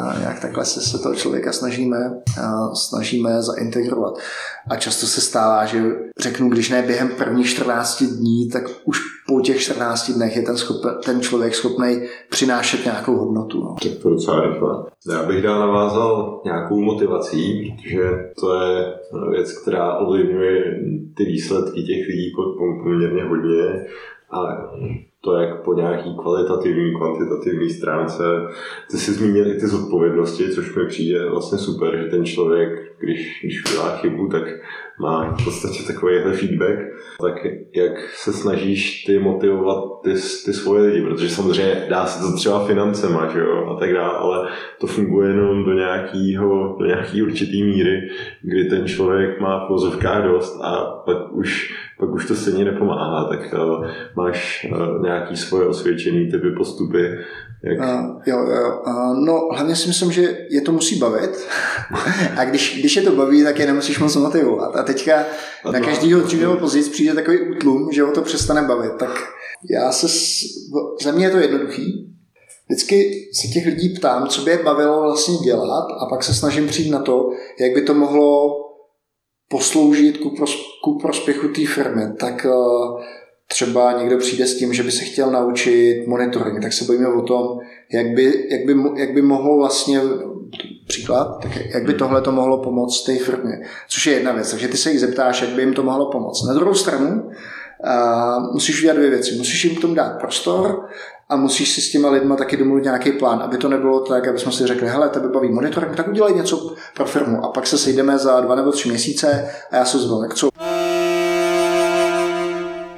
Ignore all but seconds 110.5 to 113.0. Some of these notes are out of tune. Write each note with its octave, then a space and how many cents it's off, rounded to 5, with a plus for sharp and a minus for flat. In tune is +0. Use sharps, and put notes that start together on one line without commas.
F3 +0 E4 +0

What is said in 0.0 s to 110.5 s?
nějak takhle se, se toho člověka snažíme, snažíme zaintegrovat. A často se stává, že řeknu, když ne během prvních 14 dní, tak už po těch 14 dnech je ten, schop, ten člověk schopný přinášet nějakou hodnotu. No. Tak to docela rychle. Já bych dál navázal nějakou motivací, protože to je věc, která ovlivňuje ty výsledky těch lidí poměrně hodně. A to, jak po nějaký kvalitativní, kvantitativní stránce, ty si zmínil i ty zodpovědnosti, což mi přijde vlastně super, že ten člověk, když, když udělá chybu, tak má v podstatě takovýhle feedback, tak jak se snažíš ty motivovat ty, ty svoje lidi, protože samozřejmě dá se to třeba financema, že jo, a tak dále, ale to funguje jenom do nějakého, do nějaký určitý míry, kdy ten člověk má v pozovkách dost a pak už pak už to stejně nepomáhá, tak uh, máš uh, nějaký svoje osvědčený typy postupy. Jak... Uh, jo, jo. Uh, no, hlavně si myslím, že je to musí bavit a když, když je to baví, tak je nemusíš moc motivovat. A teďka a na každýho dřív nebo později přijde takový útlum, že ho to přestane bavit. Tak já se, za mě je to jednoduchý, Vždycky se těch lidí ptám, co by je bavilo vlastně dělat a pak se snažím přijít na to, jak by to mohlo posloužit ku, pros, ku prospěchu té firmy, tak uh, třeba někdo přijde s tím, že by se chtěl naučit monitoring, tak se bojíme o tom, jak by, jak by, jak by mohlo vlastně příklad, tak jak by tohle to mohlo pomoct té firmě, což je jedna věc, takže ty se jich zeptáš, jak by jim to mohlo pomoct. Na druhou stranu, Uh, musíš udělat dvě věci. Musíš jim tomu dát prostor a musíš si s těma lidma taky domluvit nějaký plán, aby to nebylo tak, aby jsme si řekli, hele, tebe baví monitoring, tak udělej něco pro firmu. A pak se sejdeme za dva nebo tři měsíce a já se zvu, tak co,